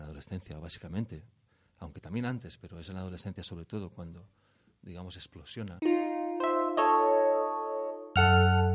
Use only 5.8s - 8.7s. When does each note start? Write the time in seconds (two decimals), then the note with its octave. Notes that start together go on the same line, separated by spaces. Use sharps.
5.82 D#4 F4
6.40 C5 E5
6.77 A4 C#5 D#5
8.16 F#2 A4 F#5 F6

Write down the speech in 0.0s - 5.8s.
la adolescencia, básicamente, aunque también antes, pero es en la adolescencia sobre todo cuando, digamos, explosiona.